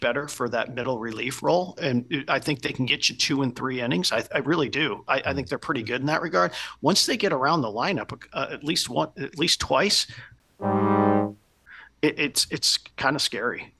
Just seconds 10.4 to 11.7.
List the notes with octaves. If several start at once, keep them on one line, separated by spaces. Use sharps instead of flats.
G#2 G3